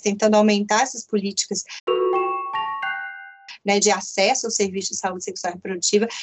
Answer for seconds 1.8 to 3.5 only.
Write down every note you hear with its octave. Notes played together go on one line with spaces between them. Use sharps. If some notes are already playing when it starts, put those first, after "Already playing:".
F4 F#4 A4 B4 C#6 F7
G5 C#6 E7
A5 C#6 A#6 F7
G5 F#6 G6 C7 F7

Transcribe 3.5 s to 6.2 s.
né, de acesso ao serviço de saúde sexual e reprodutiva,